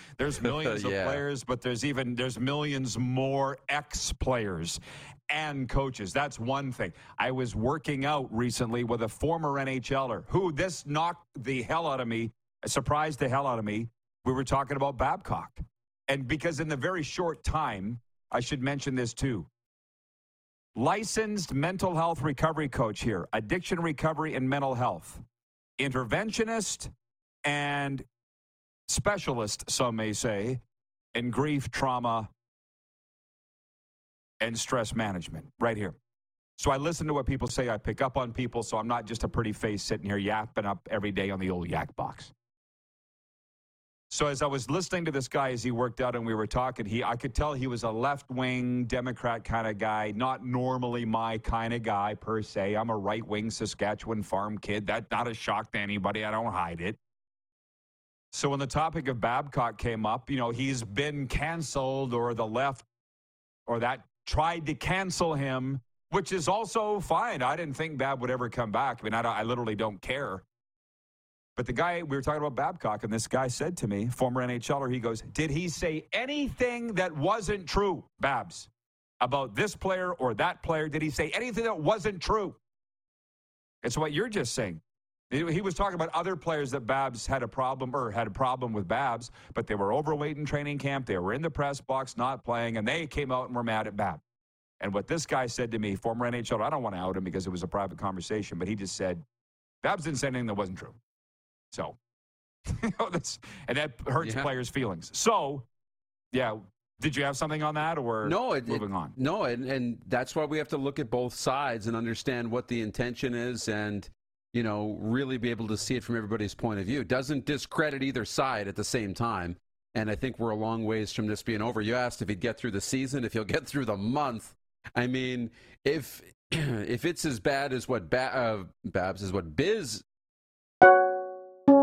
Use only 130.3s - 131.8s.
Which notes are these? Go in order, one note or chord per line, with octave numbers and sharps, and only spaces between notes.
F#4 C#5 F#5
C#4